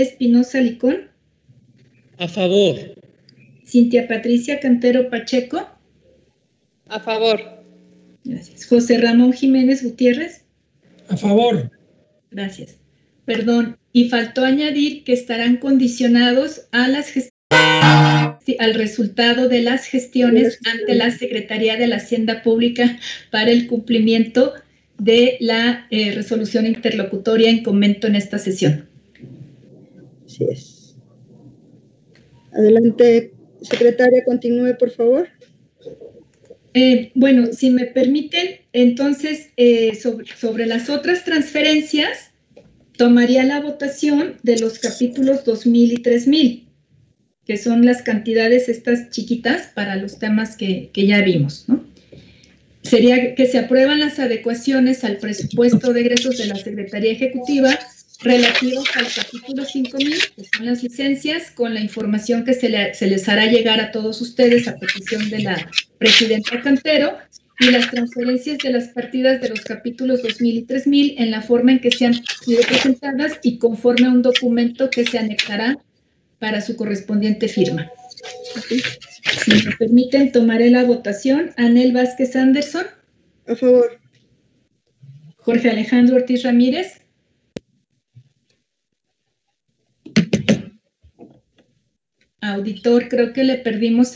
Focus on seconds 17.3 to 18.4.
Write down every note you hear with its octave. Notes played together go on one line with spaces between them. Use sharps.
D#3 A#4 B4
D3 A#3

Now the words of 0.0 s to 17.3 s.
Espinosa Licón. A favor. Cintia Patricia Cantero Pacheco. A favor. Gracias. José Ramón Jiménez Gutiérrez. A favor. Gracias. Perdón, y faltó añadir que estarán condicionados a las